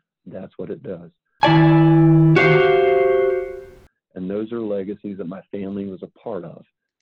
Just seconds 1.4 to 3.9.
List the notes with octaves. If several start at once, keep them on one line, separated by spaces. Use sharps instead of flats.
D#3 E4 D5 G#5
F#4 G4 C5 F5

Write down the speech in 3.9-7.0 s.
and those are legacies that my family was a part of,